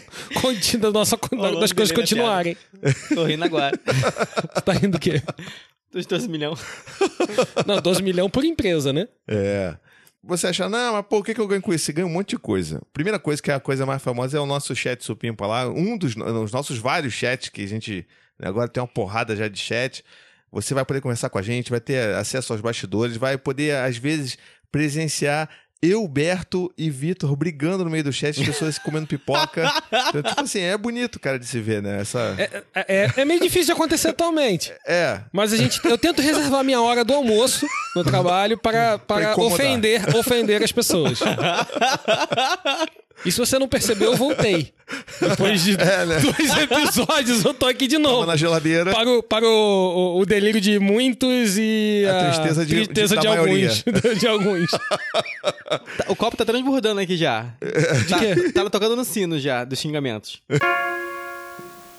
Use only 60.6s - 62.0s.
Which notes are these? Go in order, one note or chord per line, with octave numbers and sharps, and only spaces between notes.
F4 C#5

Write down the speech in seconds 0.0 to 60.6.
con- conti- da nossa, das coisas continuarem. Tô rindo agora. Você tá rindo o quê? Dos 12 milhões. Não, 12 milhões por empresa, né? É. Você acha, não, mas o que, que eu ganho com isso? Você ganha um monte de coisa. Primeira coisa, que é a coisa mais famosa, é o nosso chat supimpa lá. Um dos os nossos vários chats que a gente. né, Agora tem uma porrada já de chat. Você vai poder conversar com a gente, vai ter acesso aos bastidores, vai poder, às vezes, presenciar eu, Berto e Vitor brigando no meio do chat, as pessoas comendo pipoca. Então, tipo assim, é bonito, cara, de se ver, né? Essa. É, é- é meio difícil de acontecer atualmente. É. Mas a gente, eu tento reservar minha hora do almoço no trabalho para, para incomodar. ofender, ofender as pessoas. E se você não percebeu, eu voltei. Depois de É, né? dois episódios, eu tô aqui de Tava novo. na geladeira. Para, o, para o, o- delírio de muitos e A tristeza de- tristeza de- de, da alguns. De alguns. Tá- O copo tá transbordando aqui já. De quê? Tava tocando no sino já, dos xingamentos.